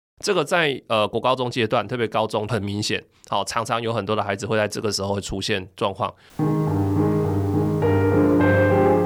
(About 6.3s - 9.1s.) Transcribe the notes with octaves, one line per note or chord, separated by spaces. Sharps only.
D#3 G#3
G2
D#3 G#3
G2
D#3 G#3
G2 A#4
D3 F3 G#3
G2 C5
D3 F3 G#3 G4
G#4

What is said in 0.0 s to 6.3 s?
这个在呃国高中阶段，特别高中很明显，好、哦，常常有很多的孩子会在这个时候会出现状况。